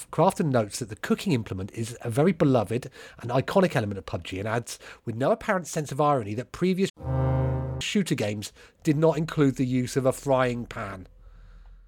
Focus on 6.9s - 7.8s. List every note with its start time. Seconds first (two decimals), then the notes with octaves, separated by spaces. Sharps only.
7.00 D#2 C3